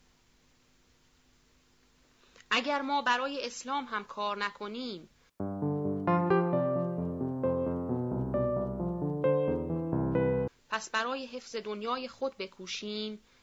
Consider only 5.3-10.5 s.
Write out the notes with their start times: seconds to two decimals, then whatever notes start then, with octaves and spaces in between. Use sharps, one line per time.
5.40 G2
5.62 D3
5.85 G2
6.07 F3 F4
6.30 F3 G4
6.52 C3 D5
6.76 F3
6.98 F2
7.21 C3
7.43 F2 C5
7.66 F2
7.89 B2
8.11 C2
8.34 B2 D5
8.56 C2
8.80 F3
9.02 D3
9.24 D3 C5
9.47 E2
9.70 E3
9.92 C2
10.15 C2 B4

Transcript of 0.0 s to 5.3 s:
اگر ما برای اسلام هم کار نکنیم